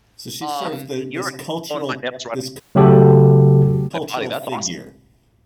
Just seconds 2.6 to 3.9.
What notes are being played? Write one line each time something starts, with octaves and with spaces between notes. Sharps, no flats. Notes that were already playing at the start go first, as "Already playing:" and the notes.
C#3 F#3 A3 F#4 G4 A4